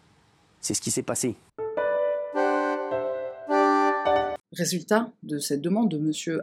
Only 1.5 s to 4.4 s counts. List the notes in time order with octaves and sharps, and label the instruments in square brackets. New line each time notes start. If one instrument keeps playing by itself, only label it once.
[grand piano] A4
B4 D5
[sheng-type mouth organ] D4 G4 C5 F#5
[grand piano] C5 E5
[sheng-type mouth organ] D4 G4 D5
[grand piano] D5 F#5
F#5